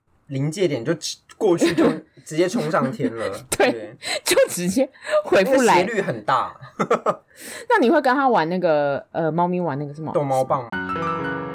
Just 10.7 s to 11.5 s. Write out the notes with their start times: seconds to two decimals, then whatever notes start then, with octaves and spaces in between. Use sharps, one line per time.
10.72 F#2 F#6
10.89 E6
10.96 E3
11.02 D6
11.07 E6
11.19 C#3
11.24 F#6